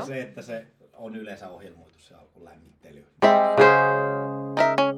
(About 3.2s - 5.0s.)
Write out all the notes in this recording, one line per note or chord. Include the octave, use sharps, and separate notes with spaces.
G3 G#3 C4 E5
C#3 F#3 C#4 G#4 C5
D#4 A#4 E5
C#4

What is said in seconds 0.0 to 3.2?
se, että se on yleensä ohjelmoitu se alkulämmittely.